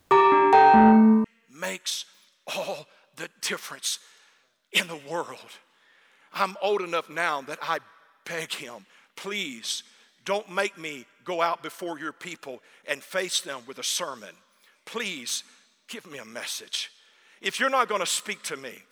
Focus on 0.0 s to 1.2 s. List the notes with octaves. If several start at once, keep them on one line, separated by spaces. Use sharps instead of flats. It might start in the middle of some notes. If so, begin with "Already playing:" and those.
G4 A#5 D6
D4
A4 G5 A#5
A3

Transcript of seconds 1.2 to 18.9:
makes all the difference in the world. I'm old enough now that I beg him, please don't make me go out before your people and face them with a sermon. Please give me a message. If you're not going to speak to me,